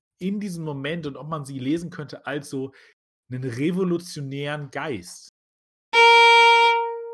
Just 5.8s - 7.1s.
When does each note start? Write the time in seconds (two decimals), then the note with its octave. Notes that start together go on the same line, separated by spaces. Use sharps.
5.94 A#4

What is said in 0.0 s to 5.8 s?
in diesem Moment und ob man sie lesen könnte als so einen revolutionären Geist.